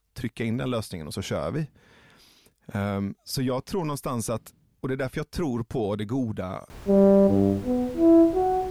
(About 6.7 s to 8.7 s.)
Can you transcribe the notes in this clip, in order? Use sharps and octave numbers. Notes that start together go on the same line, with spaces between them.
G3
G2
B3
E4
F#4